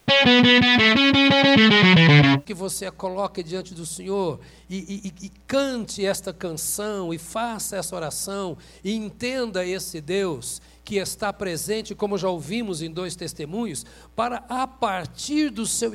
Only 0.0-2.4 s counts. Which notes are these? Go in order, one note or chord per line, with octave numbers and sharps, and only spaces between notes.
C#4
B3
B3
B3
A3
C#4
C#4
C#4
C#4
A3
G#3
F#3
E3
D3
C#3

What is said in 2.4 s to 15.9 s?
que você a coloque diante do Senhor e, e, e, cante esta canção e faça essa oração e entenda esse Deus que está presente, como já ouvimos em dois testemunhos, para a partir do seu